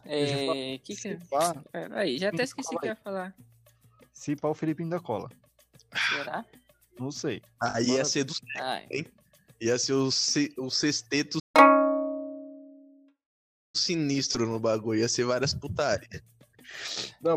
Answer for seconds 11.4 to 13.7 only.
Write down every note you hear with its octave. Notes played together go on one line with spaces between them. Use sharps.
C#4 D#4